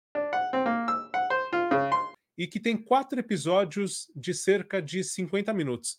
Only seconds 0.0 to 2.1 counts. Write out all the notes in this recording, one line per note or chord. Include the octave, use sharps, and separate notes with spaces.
D4
F#5
C4
A#3
E6
F#5
C5
F4
C#3
C6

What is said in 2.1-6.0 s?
e que tem quatro episódios de cerca de 50 minutos.